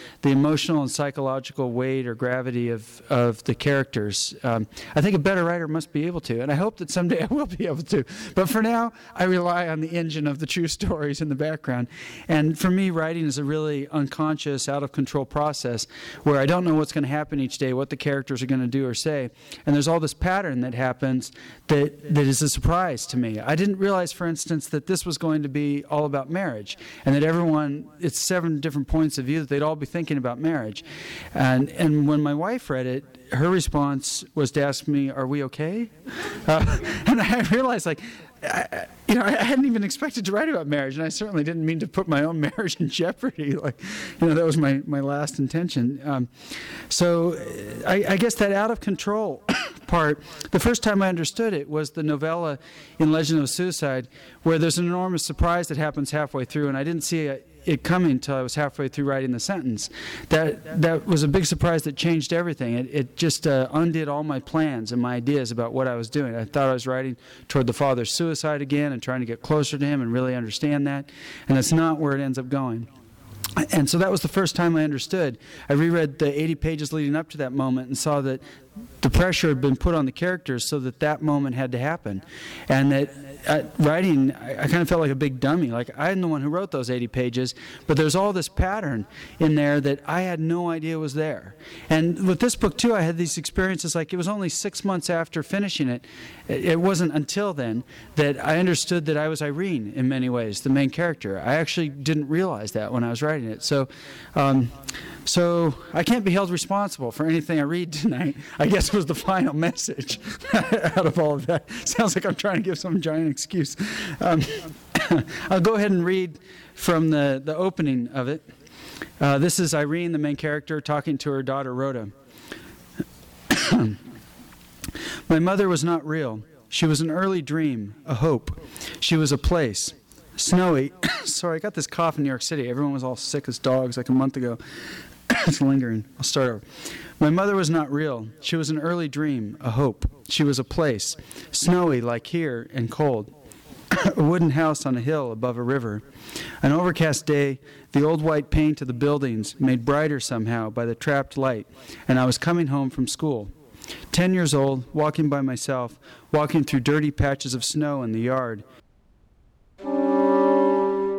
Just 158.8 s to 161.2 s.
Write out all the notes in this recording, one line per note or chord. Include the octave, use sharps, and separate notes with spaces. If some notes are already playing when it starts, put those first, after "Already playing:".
G3 C#4 D4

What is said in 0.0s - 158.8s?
the emotional and psychological weight or gravity of, of the characters. Um, I think a better writer must be able to, and I hope that someday I will be able to. But for now, I rely on the engine of the true stories in the background. And for me, writing is a really unconscious, out of control process where I don't know what's going to happen each day, what the characters are going to do or say. And there's all this pattern that happens that, that is a surprise to me. I didn't realize, for instance, that this was going to be all about marriage and that everyone, it's seven different points of view, that they'd all be thinking about marriage. And, and when my wife read it, her response was to ask me, "Are we okay?" Uh, and I realized, like, I, you know, I hadn't even expected to write about marriage, and I certainly didn't mean to put my own marriage in jeopardy. Like, you know, that was my my last intention. Um, so, I, I guess that out of control part, the first time I understood it was the novella in Legend of Suicide, where there's an enormous surprise that happens halfway through, and I didn't see it it coming until I was halfway through writing the sentence. That that was a big surprise that changed everything. It, it just uh, undid all my plans and my ideas about what I was doing. I thought I was writing toward the father's suicide again and trying to get closer to him and really understand that, and that's not where it ends up going. And so that was the first time I understood. I reread the 80 pages leading up to that moment and saw that the pressure had been put on the characters so that that moment had to happen. And that writing, I, I, kind of felt like a big dummy. Like I'm the one who wrote those 80 pages, but there's all this pattern in there that I had no idea was there. And with this book, too, I had these experiences like it was only six months after finishing it. It wasn't until then that I understood that I was Irene in many ways, the main character. I actually didn't realize that when I was writing it. So, um, so I can't be held responsible for anything I read tonight. I guess was the final message out of all of that. Sounds like I'm trying to give some giant excuse. Um, I'll go ahead and read from the, the opening of it. Uh, this is Irene, the main character, talking to her daughter Rhoda. My mother was not real. She was an early dream, a hope. She was a place. Snowy. Sorry, I got this cough in New York City. Everyone was all sick as dogs like a month ago. it's lingering. I'll start over. My mother was not real. She was an early dream, a hope. She was a place, snowy like here and cold. a wooden house on a hill above a river. An overcast day, the old white paint of the buildings made brighter somehow by the trapped light, and I was coming home from school. Ten years old, walking by myself, walking through dirty patches of snow in the yard,